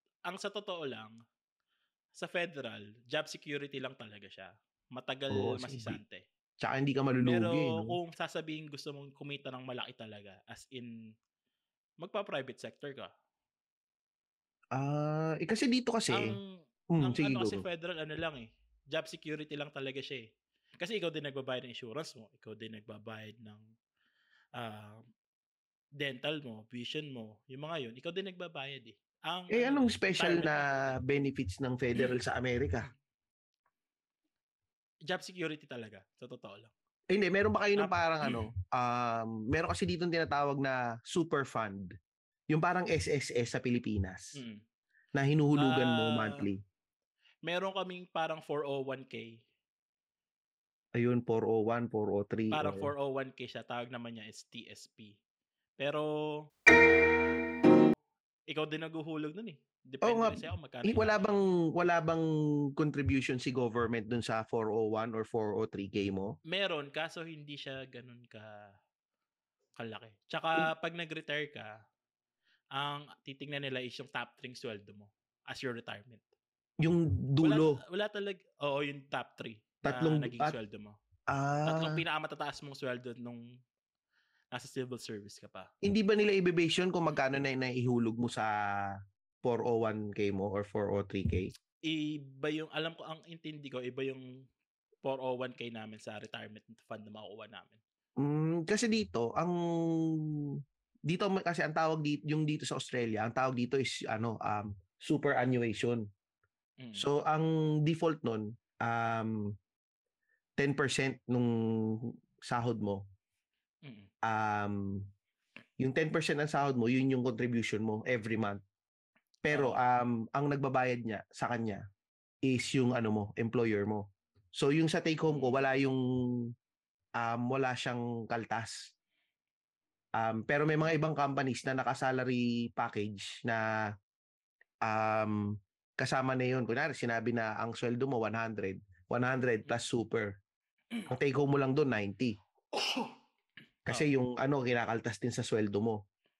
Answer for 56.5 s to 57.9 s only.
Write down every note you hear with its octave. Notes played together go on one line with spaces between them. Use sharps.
E2 E4 A#4 A#6 C7 D7
A#2 D#3 F#3 C4